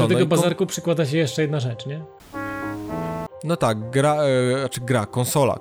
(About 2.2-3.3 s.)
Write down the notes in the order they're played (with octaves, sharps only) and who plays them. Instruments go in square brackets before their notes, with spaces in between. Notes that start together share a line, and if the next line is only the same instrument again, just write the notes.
[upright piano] G#2 [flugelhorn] C#4
[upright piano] G#2
[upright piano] E2 [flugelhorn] A3